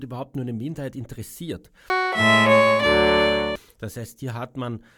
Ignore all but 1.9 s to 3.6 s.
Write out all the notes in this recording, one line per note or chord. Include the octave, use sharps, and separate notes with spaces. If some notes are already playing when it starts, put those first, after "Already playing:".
Already playing: F#4
A2 G#3 E5
C#5
D2 D3 F#3 D5